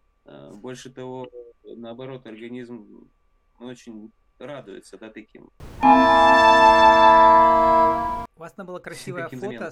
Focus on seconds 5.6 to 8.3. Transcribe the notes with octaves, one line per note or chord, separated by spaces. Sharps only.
A#3 C4 E4 G#5 A5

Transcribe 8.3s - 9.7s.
У вас там было красивое фото заменам.